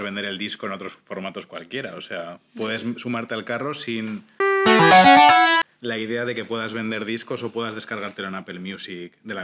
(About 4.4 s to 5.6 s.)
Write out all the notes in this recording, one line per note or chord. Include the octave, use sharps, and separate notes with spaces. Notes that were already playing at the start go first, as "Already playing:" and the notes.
Already playing: G4
A3 F#4
E3 G4
F#3 F#5
C#4 F#5
D4
E4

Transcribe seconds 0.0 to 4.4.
vender el disco en otros formatos cualquiera. O sea, puedes sumarte al carro sin